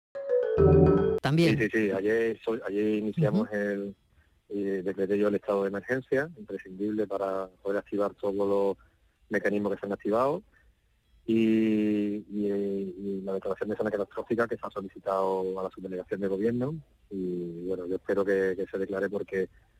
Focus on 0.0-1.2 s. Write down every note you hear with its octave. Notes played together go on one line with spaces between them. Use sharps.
C#5
B4
A4
E2 D3 F#3 G4
G4
G4
A4